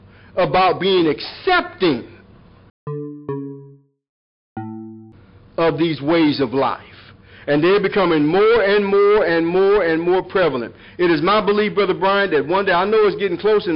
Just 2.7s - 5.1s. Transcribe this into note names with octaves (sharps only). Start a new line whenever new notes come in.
D3
C#3
A2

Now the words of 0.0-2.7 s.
about being accepting